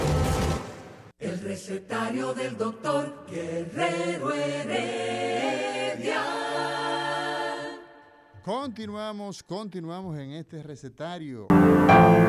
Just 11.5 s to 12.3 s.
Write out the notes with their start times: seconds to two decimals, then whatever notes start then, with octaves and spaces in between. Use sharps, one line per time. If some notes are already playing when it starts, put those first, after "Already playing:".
Already playing: G1 F2 D3 G3 D4
11.89 A1 A2 F3 G5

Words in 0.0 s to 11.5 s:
El recetario del doctor Guerrero Heredia. Continuamos, continuamos en este recetario.